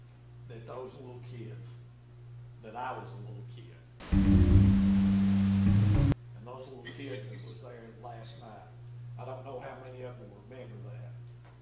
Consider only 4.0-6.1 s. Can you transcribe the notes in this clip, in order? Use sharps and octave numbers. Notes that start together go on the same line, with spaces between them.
G2
G2
F2
G2
G#2
C#3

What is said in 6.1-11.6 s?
And those little kids that was there last night, I don't know how many of them remember that.